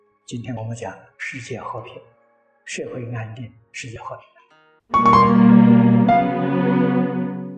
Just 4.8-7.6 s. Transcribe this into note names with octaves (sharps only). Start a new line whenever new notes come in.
B2 G3 A#3 C#6
C#6
C6
C#3 F#3 B3 F5